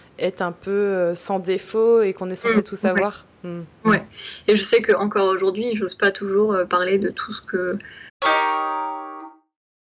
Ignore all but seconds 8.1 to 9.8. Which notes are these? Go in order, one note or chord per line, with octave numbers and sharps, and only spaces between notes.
D#4 G4 A#4 C#5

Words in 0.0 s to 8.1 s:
être un peu sans défaut et qu'on est censé hmm. tout savoir. Hmm. Ouais. Et je sais qu'encore aujourd'hui, j'ose pas toujours parler de tout ce que